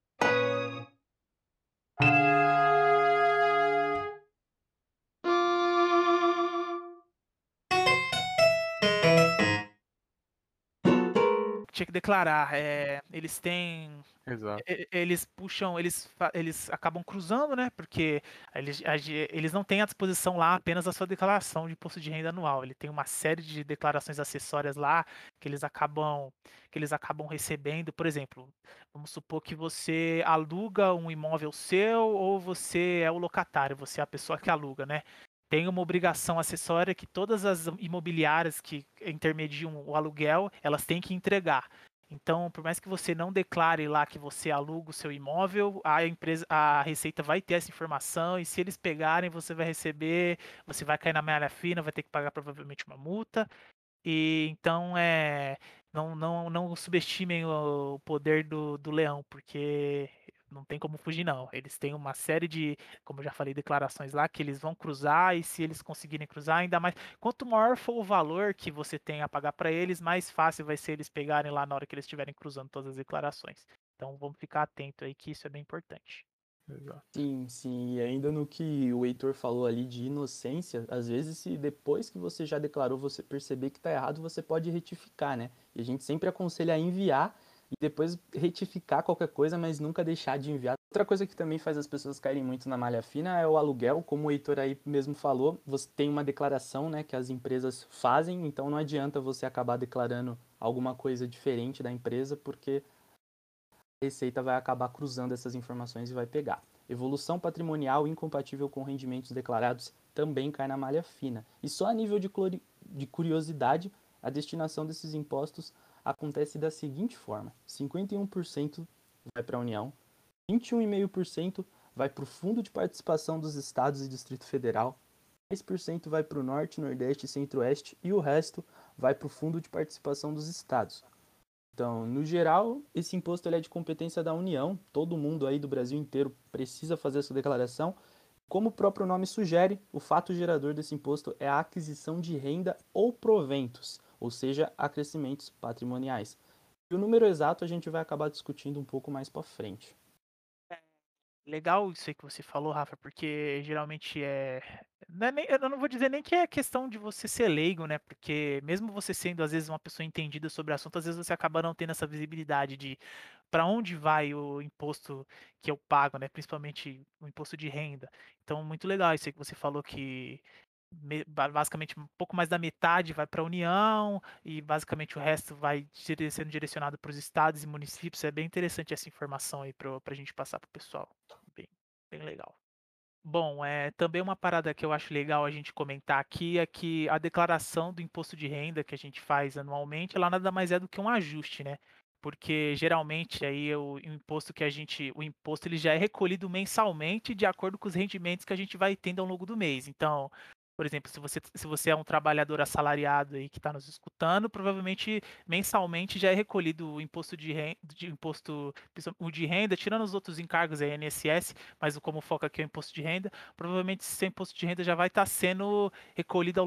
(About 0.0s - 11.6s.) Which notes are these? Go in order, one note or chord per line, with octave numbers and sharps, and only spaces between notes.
A#2 C#4 B4 C#5 D#6
D3 G#4 F5 E7
F4 D6
F#4
C5
F#5
E5
G#3
E3
E5
G#2
F#3 B3 F4 F#4 A4 C#5
G#3 A3 A#4 B4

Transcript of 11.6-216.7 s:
que tinha que declarar. É, eles têm, Exato. eles puxam, eles, eles acabam cruzando, né? Porque eles, eles não têm à disposição lá apenas a sua declaração de imposto de renda anual. Ele tem uma série de declarações acessórias lá que eles acabam que eles acabam recebendo. Por exemplo, vamos supor que você aluga um imóvel seu ou você é o locatário, você é a pessoa que aluga, né? Tem uma obrigação acessória que todas as imobiliárias que intermediam o aluguel, elas têm que entregar. Então, por mais que você não declare lá que você aluga o seu imóvel, a empresa, a Receita vai ter essa informação e se eles pegarem, você vai receber, você vai cair na malha fina, vai ter que pagar provavelmente uma multa. E então é não não não subestimem o poder do, do leão, porque não tem como fugir, não. Eles têm uma série de, como eu já falei, declarações lá que eles vão cruzar e se eles conseguirem cruzar, ainda mais. Quanto maior for o valor que você tem a pagar para eles, mais fácil vai ser eles pegarem lá na hora que eles estiverem cruzando todas as declarações. Então vamos ficar atento aí que isso é bem importante. Exato. Sim, sim. E ainda no que o Heitor falou ali de inocência, às vezes se depois que você já declarou você perceber que está errado, você pode retificar, né? E a gente sempre aconselha a enviar e depois retificar qualquer coisa, mas nunca deixar de enviar. Outra coisa que também faz as pessoas caírem muito na malha fina é o aluguel, como o Heitor aí mesmo falou, você tem uma declaração, né, que as empresas fazem, então não adianta você acabar declarando alguma coisa diferente da empresa, porque a Receita vai acabar cruzando essas informações e vai pegar. Evolução patrimonial incompatível com rendimentos declarados também cai na malha fina. E só a nível de, de curiosidade, a destinação desses impostos acontece da seguinte forma: 51% vai para a União, 21,5% vai para o Fundo de Participação dos Estados e Distrito Federal, 10% vai para o Norte, Nordeste e Centro-Oeste e o resto vai para o Fundo de Participação dos Estados. Então, no geral, esse imposto é de competência da União, todo mundo aí do Brasil inteiro precisa fazer essa declaração. Como o próprio nome sugere, o fato gerador desse imposto é a aquisição de renda ou proventos ou seja, acrescimentos patrimoniais. E o número exato a gente vai acabar discutindo um pouco mais para frente. Legal isso aí que você falou, Rafa, porque geralmente é. Não é nem, eu não vou dizer nem que é questão de você ser leigo, né? Porque mesmo você sendo, às vezes, uma pessoa entendida sobre o assunto, às vezes você acaba não tendo essa visibilidade de para onde vai o imposto que eu pago, né? Principalmente o imposto de renda. Então, muito legal isso aí que você falou que basicamente um pouco mais da metade vai para a União e basicamente o resto vai sendo direcionado para os estados e municípios. É bem interessante essa informação aí para a gente passar para o pessoal. Bem, bem legal. Bom, é também uma parada que eu acho legal a gente comentar aqui é que a declaração do imposto de renda que a gente faz anualmente, ela nada mais é do que um ajuste, né? Porque geralmente aí o, imposto que a gente, o imposto ele já é recolhido mensalmente de acordo com os rendimentos que a gente vai tendo ao longo do mês. Então, por exemplo, se você, se você é um trabalhador assalariado aí que está nos escutando, provavelmente mensalmente já é recolhido o imposto de renda, de imposto o de renda, tirando os outros encargos aí, INSS, mas como foca aqui é o imposto de renda, provavelmente esse imposto de renda já vai estar tá sendo recolhido ao